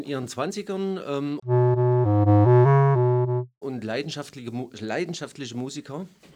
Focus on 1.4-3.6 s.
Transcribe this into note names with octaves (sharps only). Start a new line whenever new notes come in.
B2
B2
G#2
G#2
B2
C#3
B2
B2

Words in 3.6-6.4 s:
und leidenschaftliche, leidenschaftliche Musiker.